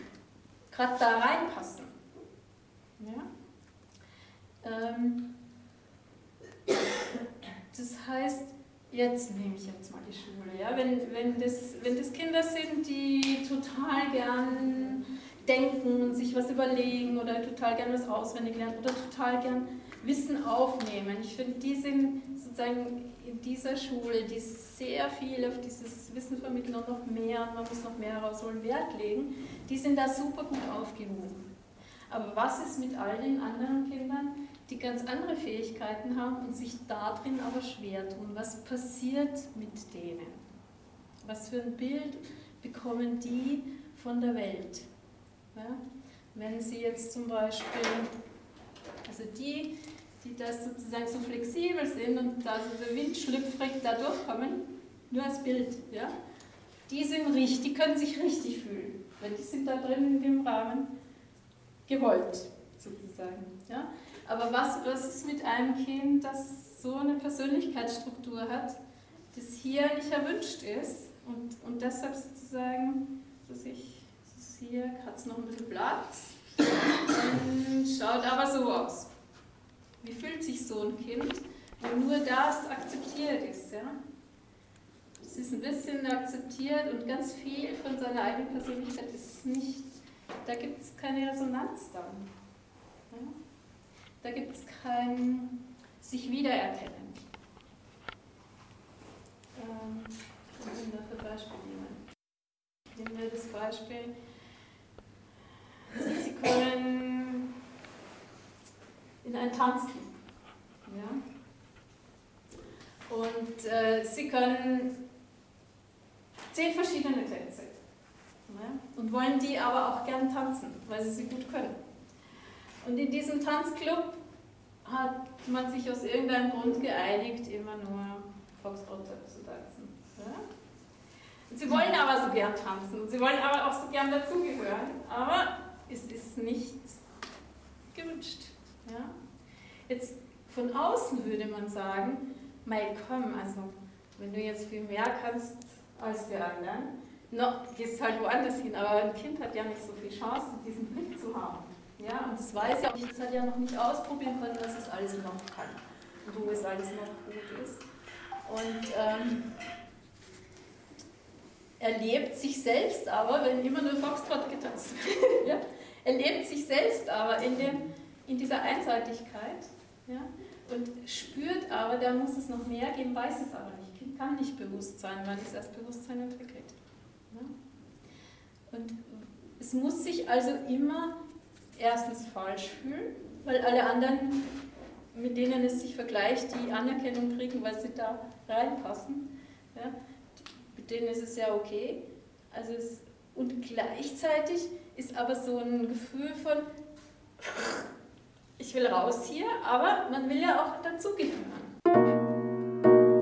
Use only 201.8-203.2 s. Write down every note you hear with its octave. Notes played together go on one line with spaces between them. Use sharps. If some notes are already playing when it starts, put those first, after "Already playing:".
F4
B2 A#3 D#4 F#4
B2 A#3 D#4 F#4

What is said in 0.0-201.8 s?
gerade da reinpassen. Ja? Ähm, das heißt, jetzt nehme ich jetzt mal die Schule. Ja? Wenn, wenn, das, wenn das Kinder sind, die total gern denken und sich was überlegen oder total gern was auswendig lernen oder total gern Wissen aufnehmen. Ich finde, die sind sozusagen in dieser Schule, die sehr viel auf dieses Wissen vermitteln und noch mehr, man muss noch mehr rausholen, Wert legen, die sind da super gut aufgehoben. Aber was ist mit all den anderen Kindern, die ganz andere Fähigkeiten haben und sich darin aber schwer tun? Was passiert mit denen? Was für ein Bild bekommen die von der Welt? Ja? Wenn Sie jetzt zum Beispiel, also die, die das sozusagen so flexibel sind und da so der Wind schlüpfrig da durchkommen, nur als Bild, ja? die sind richtig, die können sich richtig fühlen, weil die sind da drin in dem Rahmen gewollt, sozusagen. Ja? Aber was, was ist mit einem Kind, das so eine Persönlichkeitsstruktur hat, das hier nicht erwünscht ist und, und deshalb sozusagen so sich hier hat es noch ein bisschen Platz und schaut aber so aus. Wie fühlt sich so ein Kind, wenn nur das akzeptiert ist? Ja? Es ist ein bisschen akzeptiert und ganz viel von seiner eigenen Persönlichkeit ist nicht, da gibt es keine Resonanz dann. Ja? Da gibt es kein sich wiedererkennen. Ähm, was sind da für Beispiele nehmen? Nehmen wir das Beispiel, Sie können in einen Tanzclub. Ja? Und äh, Sie können zehn verschiedene Tänze. Ja? Und wollen die aber auch gern tanzen, weil Sie sie gut können. Und in diesem Tanzclub hat man sich aus irgendeinem Grund geeinigt, immer nur Foxtrot zu tanzen. Ja? Sie wollen aber so gern tanzen und sie wollen aber auch so gern dazugehören, aber es ist nicht gewünscht. Ja? Jetzt von außen würde man sagen, Mai komm, also wenn du jetzt viel mehr kannst als die anderen, no, gehst halt woanders hin, aber ein Kind hat ja nicht so viel Chance, diesen Blick zu haben. Ja, und das weiß ja nicht, das hat ja noch nicht ausprobieren können, was es alles noch kann und wo es alles noch gut ist. Und ähm, erlebt sich selbst aber, wenn immer nur Foxtrot getanzt wird. erlebt sich selbst aber in, dem, in dieser Einseitigkeit ja, und spürt aber, da muss es noch mehr geben, weiß es aber nicht. Kann nicht bewusst sein, weil es erst Bewusstsein entwickelt. Ja. Und es muss sich also immer erstens falsch fühlen, weil alle anderen, mit denen es sich vergleicht, die Anerkennung kriegen, weil sie da reinpassen. Ja, mit denen ist es ja okay. Also es, und gleichzeitig ist aber so ein Gefühl von, ich will raus hier, aber man will ja auch dazugehören.